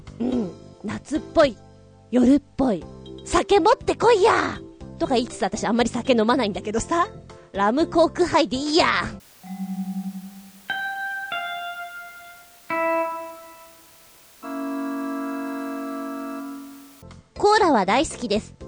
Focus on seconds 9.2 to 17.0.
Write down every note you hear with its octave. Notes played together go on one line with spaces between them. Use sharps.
F#3 G3
G5
F5
E4
A#3 C#4 E4 E6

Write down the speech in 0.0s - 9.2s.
うん。夏っぽい。夜っぽい。酒持ってこいやとか言いつつ私あんまり酒飲まないんだけどさ。ラムコークハイでいいや